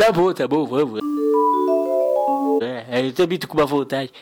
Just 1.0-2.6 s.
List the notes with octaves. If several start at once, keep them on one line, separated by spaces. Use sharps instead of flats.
D4
A4
B5
F#4
E5
C5
D5
G#5
C#4
A4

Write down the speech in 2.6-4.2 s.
É, eu também tô com uma vontade.